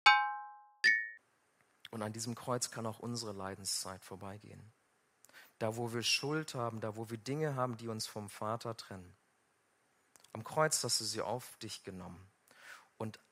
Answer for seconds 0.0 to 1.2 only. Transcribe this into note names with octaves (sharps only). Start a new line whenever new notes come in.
G#5 C6 E6 G6 D#7
A6 A#6 C#7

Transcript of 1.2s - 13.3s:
Und an diesem Kreuz kann auch unsere Leidenszeit vorbeigehen. Da, wo wir Schuld haben, da, wo wir Dinge haben, die uns vom Vater trennen. Am Kreuz hast du sie auf dich genommen. Und